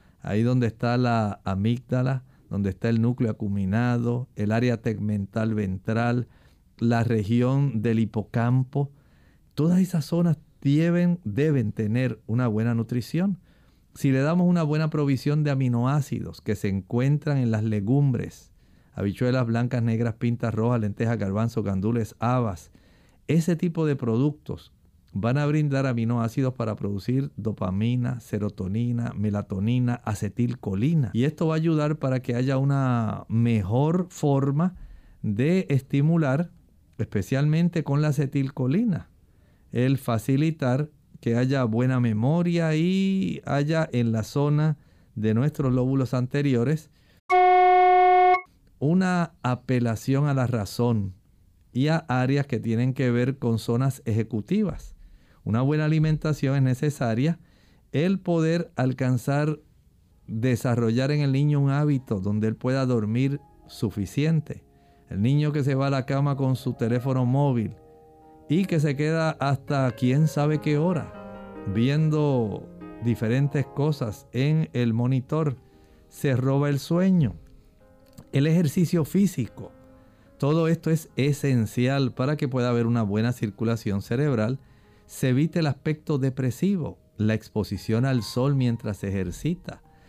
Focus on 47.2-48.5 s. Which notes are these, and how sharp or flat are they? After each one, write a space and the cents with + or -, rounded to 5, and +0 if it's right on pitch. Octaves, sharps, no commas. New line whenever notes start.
F#4 +0 F#5 -35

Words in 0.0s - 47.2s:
ahí donde está la amígdala, donde está el núcleo acuminado, el área tegmental ventral, la región del hipocampo, todas esas zonas deben, deben tener una buena nutrición. Si le damos una buena provisión de aminoácidos que se encuentran en las legumbres, habichuelas blancas, negras, pintas rojas, lentejas, garbanzos, gandules, habas, ese tipo de productos van a brindar aminoácidos para producir dopamina, serotonina, melatonina, acetilcolina. Y esto va a ayudar para que haya una mejor forma de estimular especialmente con la acetilcolina, el facilitar que haya buena memoria y haya en la zona de nuestros lóbulos anteriores